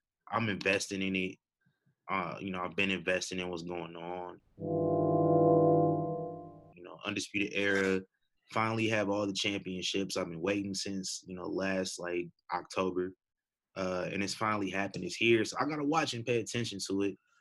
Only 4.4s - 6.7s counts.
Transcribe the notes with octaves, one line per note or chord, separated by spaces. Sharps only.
G2 D#3 E3 F4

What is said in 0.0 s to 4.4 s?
I'm investing in it. Uh, you know, I've been investing in what's going on.